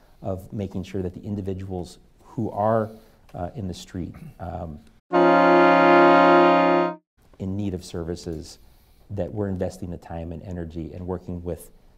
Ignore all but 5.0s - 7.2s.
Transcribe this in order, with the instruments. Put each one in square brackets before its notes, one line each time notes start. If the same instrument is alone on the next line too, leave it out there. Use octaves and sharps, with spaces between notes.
[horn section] F3 C#4 D#4 F4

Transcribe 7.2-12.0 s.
in need of services, that we're investing the time and energy and working with